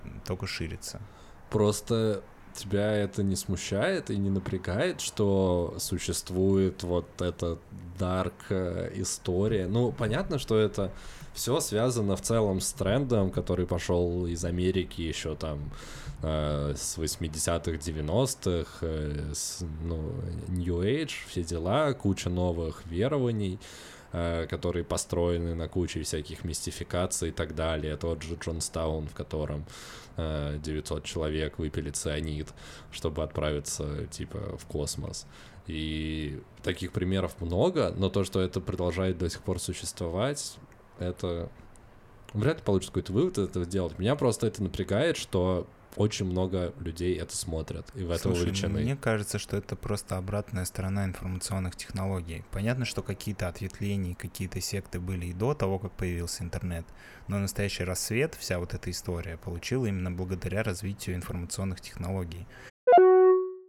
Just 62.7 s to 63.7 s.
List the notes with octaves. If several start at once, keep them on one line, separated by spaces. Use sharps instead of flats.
B4
F5
F#4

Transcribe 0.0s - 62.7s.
только ширится. Просто тебя это не смущает и не напрягает, что существует вот эта дарк э, история? Ну, понятно, что это все связано в целом с трендом, который пошел из Америки еще там э, с 80-х, 90-х, э, с, ну, New Age, все дела, куча новых верований э, которые построены на куче всяких мистификаций и так далее. Тот же Джонстаун, в котором 900 человек выпили цианид, чтобы отправиться, типа, в космос. И таких примеров много, но то, что это продолжает до сих пор существовать, это вряд ли получится какой-то вывод из этого сделать. Меня просто это напрягает, что очень много людей это смотрят и в это Слушай, увлечены. Мне кажется, что это просто обратная сторона информационных технологий. Понятно, что какие-то ответвления, какие-то секты были и до того, как появился интернет, но настоящий рассвет, вся вот эта история, получила именно благодаря развитию информационных технологий.